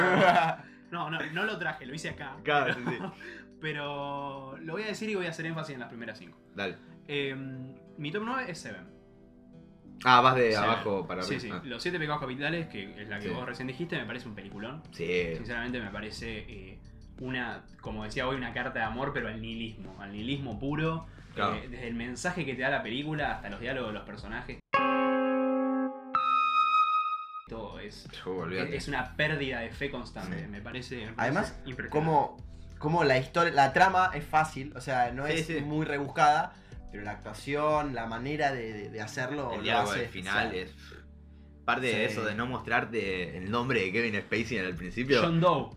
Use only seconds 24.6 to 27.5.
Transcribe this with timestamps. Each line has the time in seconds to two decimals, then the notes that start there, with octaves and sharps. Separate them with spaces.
24.74 C4 G#4 C#5
26.15 D#6 E6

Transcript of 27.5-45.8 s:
todo es, Yo, olvídate. es una pérdida de fe constante. Sí. Me parece. me parece Además, impresionante. como, como la historia, la trama es fácil, o sea, no Sí, es sí. muy rebuscada, pero la actuación, la manera de, de- de hacerlo, El lo diálogo hace del final especial. es. Aparte de eso, de no mostrarte el nombre de Kevin Spacey en el principio. John Doe.